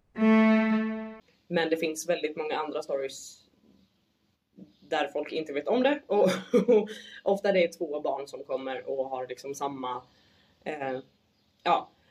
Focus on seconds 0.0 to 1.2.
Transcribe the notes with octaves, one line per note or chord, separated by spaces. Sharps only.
A3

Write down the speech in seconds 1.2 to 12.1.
Men det finns väldigt många andra stories där folk inte vet om det. Och, och ofta det är två barn som kommer och har liksom samma... Eh, ja,